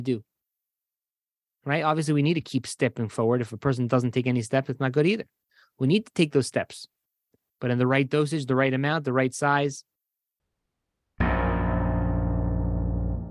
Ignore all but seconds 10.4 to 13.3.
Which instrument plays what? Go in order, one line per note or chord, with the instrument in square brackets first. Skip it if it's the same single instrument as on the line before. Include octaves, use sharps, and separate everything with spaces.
[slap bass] A#1 F#2 A#2